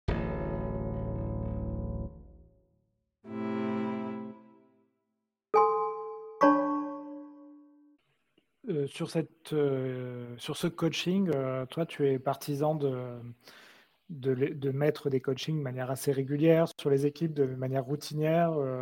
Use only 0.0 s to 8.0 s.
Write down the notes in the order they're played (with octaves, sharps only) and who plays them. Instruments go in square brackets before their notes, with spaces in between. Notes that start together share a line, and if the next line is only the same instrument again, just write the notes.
[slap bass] D1 A1
[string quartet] A2 C3 E4
[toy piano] A4 G#5 C6
D4 C#5 A5 B5 C#6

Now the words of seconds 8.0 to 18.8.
Euh, sur, cette, euh, sur ce coaching, euh, toi, tu es partisan de, de, mettre des coachings de manière assez régulière sur les équipes, de manière routinière.